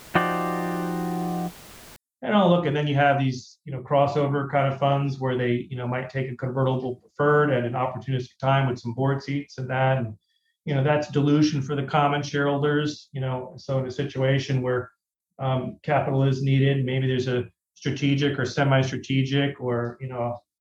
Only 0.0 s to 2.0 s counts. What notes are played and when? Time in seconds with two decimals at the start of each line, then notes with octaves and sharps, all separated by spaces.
0.15 F3 D#4 F#4 G4 C5 D5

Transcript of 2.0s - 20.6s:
And I'll look, and then you have these you know crossover kind of funds where they you know might take a convertible preferred at an opportunistic time with some board seats and that, and you know that's dilution for the common shareholders. You know, so in a situation where um, capital is needed, maybe there's a strategic or semi-strategic or you know